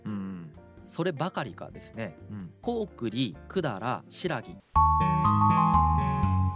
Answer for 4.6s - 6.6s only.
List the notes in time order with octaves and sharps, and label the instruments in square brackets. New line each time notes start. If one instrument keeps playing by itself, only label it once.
[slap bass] D#2 [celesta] A5 C#6
[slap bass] D#3 F#3
[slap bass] G#2 [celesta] C6 D#6
[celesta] A5 C#6
[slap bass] E3 G#3
[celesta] G#5 C6
[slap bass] D#2 [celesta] G#5 C6
[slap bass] C#3 F#3
F#2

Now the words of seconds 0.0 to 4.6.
うん。そればかりかですね。うん。高句麗百済新羅っ